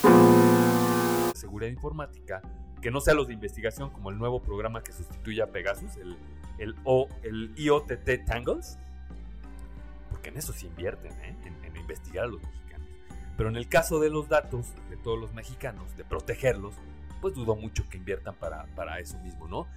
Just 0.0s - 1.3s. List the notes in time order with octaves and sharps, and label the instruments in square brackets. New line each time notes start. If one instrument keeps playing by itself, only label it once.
[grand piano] A#2 F3 G#3 B3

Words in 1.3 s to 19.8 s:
seguridad informática, que no sea los de investigación como el nuevo programa que sustituye a Pegasus, el, el, o, el IOTT Tangles, porque en eso sí invierten, ¿eh? en, investigar a los mexicanos. Pero en el caso de los datos de todos los mexicanos, de protegerlos, pues dudo mucho que inviertan para, para eso mismo, ¿no?